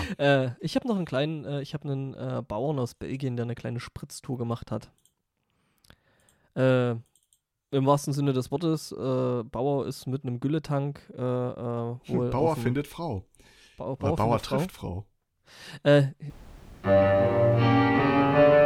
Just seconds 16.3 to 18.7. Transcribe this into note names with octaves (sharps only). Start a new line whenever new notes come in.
G2
A#2
A#3 C#4 G4
C#3
D3